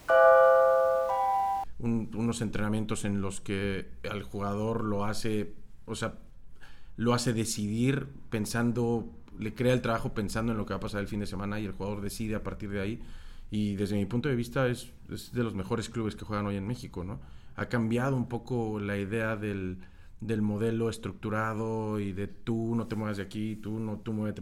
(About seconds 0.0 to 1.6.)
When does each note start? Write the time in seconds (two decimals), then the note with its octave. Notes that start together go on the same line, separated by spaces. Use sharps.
0.09 C5 E5 G#5 D6 F6 F#6
1.09 G5 B5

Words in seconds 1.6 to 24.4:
unos entrenamientos en los que al jugador lo hace, o sea, lo hace decidir pensando, le crea el trabajo pensando en lo que va a pasar el fin de semana y el jugador decide a partir de ahí. Y desde mi punto de vista es, es de los mejores clubes que juegan hoy en México, ¿no? Ha cambiado un poco la idea del, del modelo estructurado y de tú no te mueves de aquí, tú no, tú muévete